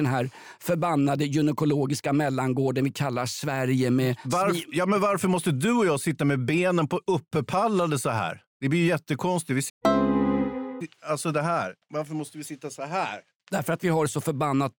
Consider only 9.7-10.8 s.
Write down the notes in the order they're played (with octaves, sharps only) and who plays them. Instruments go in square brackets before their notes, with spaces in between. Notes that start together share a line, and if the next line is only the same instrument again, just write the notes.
[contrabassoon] C#2 [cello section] C4 G#4 B4 [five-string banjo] C5 E5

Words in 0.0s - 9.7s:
den här förbannade gynekologiska mellangården vi kallar Sverige med Varf, ja, men varför måste du och jag sitta med benen på uppepallade så här? Det blir ju jättekonstigt.